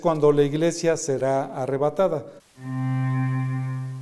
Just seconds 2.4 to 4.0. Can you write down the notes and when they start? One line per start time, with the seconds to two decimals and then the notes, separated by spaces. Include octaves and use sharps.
2.60 C3 C4